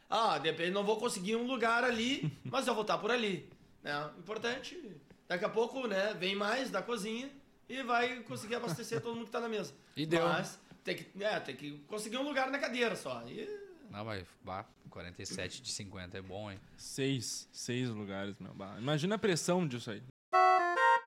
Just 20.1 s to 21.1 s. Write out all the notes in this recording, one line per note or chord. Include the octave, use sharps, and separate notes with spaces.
F#4 E5
F4
A#4 C5 A#5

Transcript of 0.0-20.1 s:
Ah, depende, não vou conseguir um lugar ali, mas eu vou estar tá por ali. Né? Importante, daqui a pouco, né, vem mais da cozinha e vai conseguir abastecer todo mundo que está na mesa. E deu. Mas tem que, é, tem que conseguir um lugar na cadeira só. E... Não, mas bah, 47 de 50 é bom, hein? Seis, seis lugares, meu. Bah. Imagina a pressão disso aí.